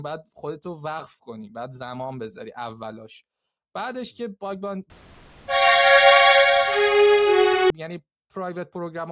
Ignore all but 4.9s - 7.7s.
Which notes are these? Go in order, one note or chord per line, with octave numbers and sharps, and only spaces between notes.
C#5 F5 G5 C#6 G#6 A#6
G#4
F#4